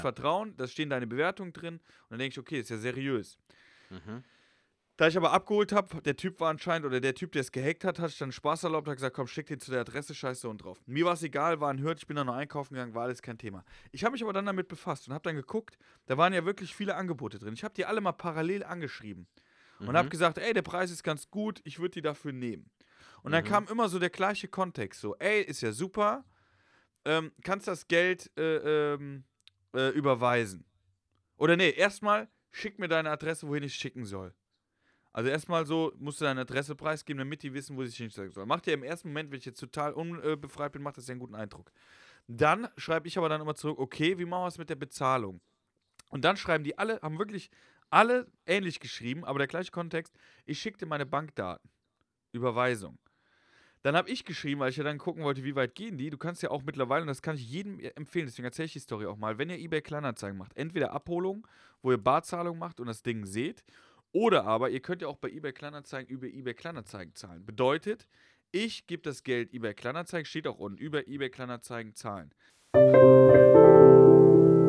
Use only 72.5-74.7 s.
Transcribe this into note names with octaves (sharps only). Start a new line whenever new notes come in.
C3 D5
C5
C3
C3 D5
C5
E3 A4
G4
A4
C3
E3
E3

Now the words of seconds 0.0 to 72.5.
Vertrauen, da stehen deine Bewertungen drin. Und dann denke ich, okay, ist ja seriös. Mhm. Da ich aber abgeholt habe, der Typ war anscheinend, oder der Typ, der es gehackt hat, hat sich dann Spaß erlaubt, hat gesagt, komm, schick den zu der Adresse, scheiße und drauf. Mir war es egal, war ein Hirt, ich bin da noch einkaufen gegangen, war alles kein Thema. Ich habe mich aber dann damit befasst und habe dann geguckt, da waren ja wirklich viele Angebote drin. Ich habe die alle mal parallel angeschrieben und habe gesagt, ey, der Preis ist ganz gut, ich würde die dafür nehmen. Und dann kam immer so der gleiche Kontext, so, ey, ist ja super, ähm, kannst das Geld äh, ähm, äh, überweisen. Oder nee, erstmal schick mir deine Adresse, wohin ich schicken soll. Also erstmal so, musst du deine Adresse preisgeben, damit die wissen, wo sie sich hinstellen sollen. Macht ja im ersten Moment, wenn ich jetzt total unbefreit bin, macht das ja einen guten Eindruck. Dann schreibe ich aber dann immer zurück, okay, wie machen wir es mit der Bezahlung? Und dann schreiben die alle, haben wirklich alle ähnlich geschrieben, aber der gleiche Kontext, ich schicke dir meine Bankdaten. Überweisung. Dann habe ich geschrieben, weil ich ja dann gucken wollte, wie weit gehen die. Du kannst ja auch mittlerweile, und das kann ich jedem empfehlen, deswegen erzähle ich die Story auch mal, wenn ihr eBay Kleinanzeigen macht, entweder Abholung, wo ihr Barzahlung macht und das Ding seht, oder aber ihr könnt ja auch bei eBay Kleinanzeigen über eBay Kleinanzeigen zahlen. Bedeutet, ich gebe das Geld eBay Kleinanzeigen, steht auch unten, über eBay Kleinanzeigen zahlen.